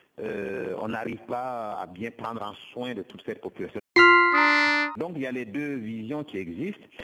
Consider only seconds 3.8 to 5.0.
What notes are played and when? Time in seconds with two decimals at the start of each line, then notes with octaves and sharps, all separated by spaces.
3.96 F4 C6 F6 B6 C7
4.33 D4 A#5 D#6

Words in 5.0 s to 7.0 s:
Donc il y a les deux visions qui existent